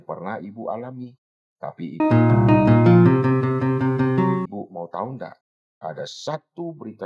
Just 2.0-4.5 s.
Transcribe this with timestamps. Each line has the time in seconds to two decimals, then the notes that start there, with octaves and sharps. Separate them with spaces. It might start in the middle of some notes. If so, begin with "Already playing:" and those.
Already playing: D#4
2.11 A#2
2.30 C2
2.49 D#4
2.67 A#2
2.86 F3
3.06 C3
3.24 C3
3.43 C3
3.61 C3
3.81 C3
3.99 C3
4.18 F#3